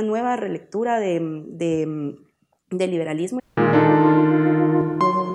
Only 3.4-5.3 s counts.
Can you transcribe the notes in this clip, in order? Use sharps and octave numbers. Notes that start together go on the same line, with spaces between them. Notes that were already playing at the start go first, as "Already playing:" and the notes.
A#2 D#3 G#3 F4
D4 D#4 A4
F#3 C6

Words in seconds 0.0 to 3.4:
nueva relectura de del liberalismo